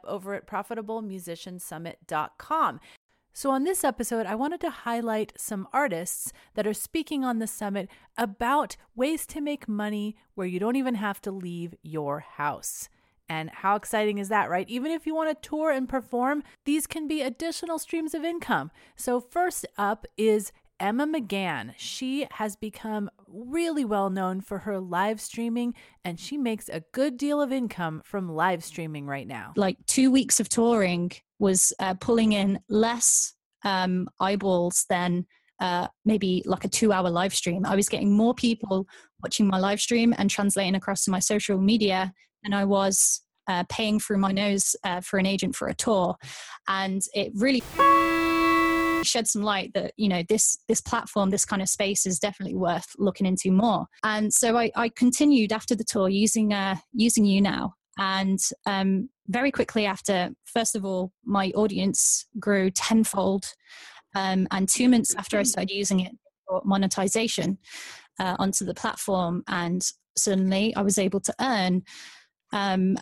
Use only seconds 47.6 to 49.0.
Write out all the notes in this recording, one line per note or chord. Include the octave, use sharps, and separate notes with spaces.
E4 C#5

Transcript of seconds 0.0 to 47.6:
over at profitablemusiciansummit.com. So, on this episode, I wanted to highlight some artists that are speaking on the summit about ways to make money where you don't even have to leave your house. And how exciting is that, right? Even if you want to tour and perform, these can be additional streams of income. So, first up is Emma McGann. She has become really well known for her live streaming, and she makes a good deal of income from live streaming right now. Like two weeks of touring was uh, pulling in less um, eyeballs than uh, maybe like a two hour live stream. I was getting more people watching my live stream and translating across to my social media than I was uh, paying through my nose uh, for an agent for a tour, and it really